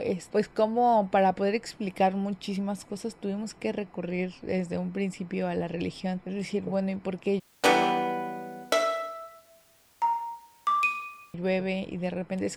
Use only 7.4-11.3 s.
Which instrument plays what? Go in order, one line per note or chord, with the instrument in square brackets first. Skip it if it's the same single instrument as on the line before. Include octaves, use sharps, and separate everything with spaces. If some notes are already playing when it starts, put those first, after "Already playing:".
[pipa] E3 F#3 G3 B3
E5
[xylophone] A#5
D6
D#7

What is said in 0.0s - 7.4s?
es, pues cómo para poder explicar muchísimas cosas tuvimos que recurrir desde un principio a la religión. Es decir, bueno, ¿y por qué